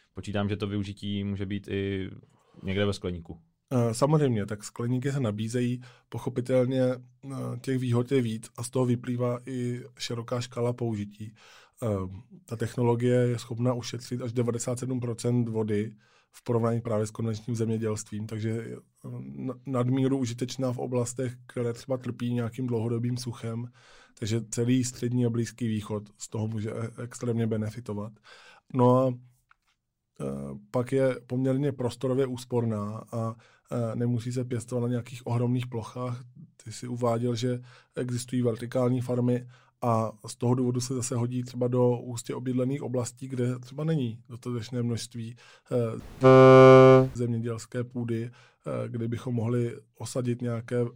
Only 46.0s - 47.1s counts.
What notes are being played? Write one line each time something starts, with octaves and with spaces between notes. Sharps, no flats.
C3